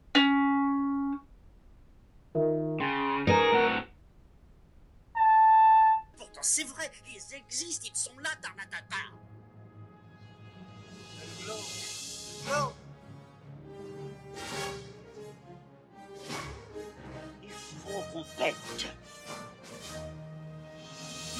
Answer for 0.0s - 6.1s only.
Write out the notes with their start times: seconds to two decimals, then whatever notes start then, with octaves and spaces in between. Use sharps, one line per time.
0.15 C#4
2.35 D#3 F4 A#4 E5
2.80 C#3 G5 C6 A6
3.27 C#4 D#4 G#4 A#4 B4 A#5
3.52 A2 C4 F#4 F#5
5.16 A5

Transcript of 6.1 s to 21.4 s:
pourtant c'est vrai, ils existent, ils sont là, Tarnatata. Il faut qu'on pète